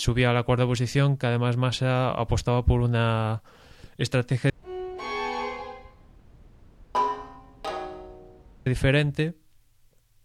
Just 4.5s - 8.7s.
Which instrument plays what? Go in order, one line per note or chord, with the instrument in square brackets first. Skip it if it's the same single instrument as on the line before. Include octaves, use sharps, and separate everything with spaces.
[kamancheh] F#4
[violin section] B3 G#4 G5 [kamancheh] A5 C#6
[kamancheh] C5
[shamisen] C#3 C4 B5
D#3 F#3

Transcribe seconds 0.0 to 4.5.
subía a la cuarta posición, que además Massa apostaba por una estrategia